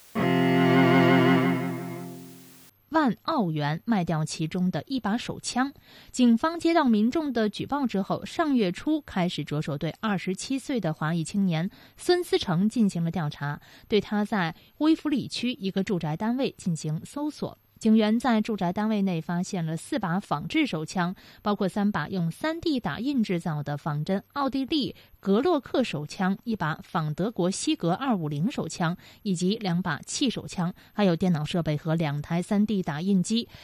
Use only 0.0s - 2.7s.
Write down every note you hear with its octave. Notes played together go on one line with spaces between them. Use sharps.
C3 F3